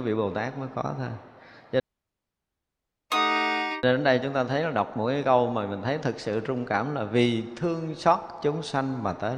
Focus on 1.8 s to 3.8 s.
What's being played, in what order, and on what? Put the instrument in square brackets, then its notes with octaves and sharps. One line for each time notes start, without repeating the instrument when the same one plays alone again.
[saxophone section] A3 F#5 [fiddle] D#4 G4 [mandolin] D#6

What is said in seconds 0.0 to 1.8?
cái vị bồ tát mới có thôi. Cho